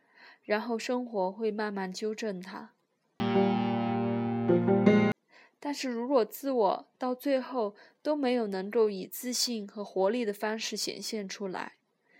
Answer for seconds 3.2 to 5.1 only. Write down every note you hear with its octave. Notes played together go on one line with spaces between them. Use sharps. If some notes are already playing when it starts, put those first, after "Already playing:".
Already playing: A#2 G3
G3
F3
G3
G#3